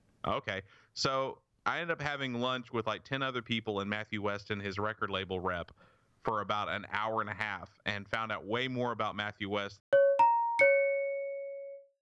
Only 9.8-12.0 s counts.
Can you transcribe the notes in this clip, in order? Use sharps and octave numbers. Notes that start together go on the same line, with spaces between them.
C#5
A#5
C#5 C#7